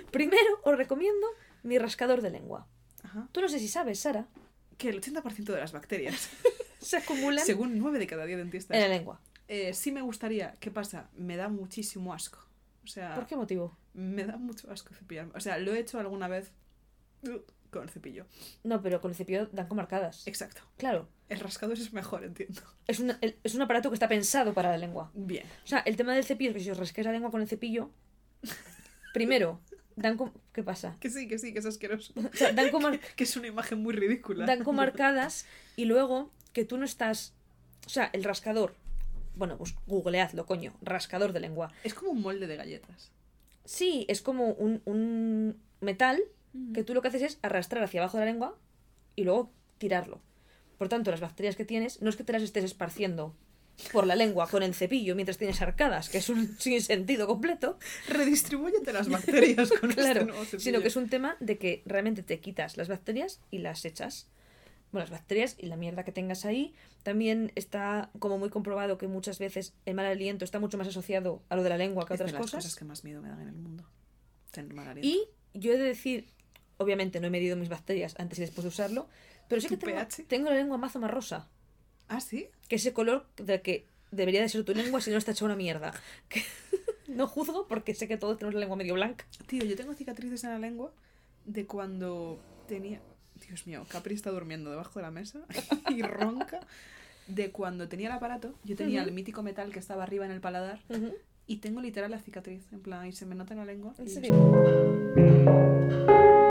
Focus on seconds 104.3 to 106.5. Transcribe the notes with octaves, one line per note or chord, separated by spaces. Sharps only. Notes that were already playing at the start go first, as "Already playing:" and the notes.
Already playing: C#3 E3 G#3 C#4 B4
C5
E2 C#3 F3
C#5
G#4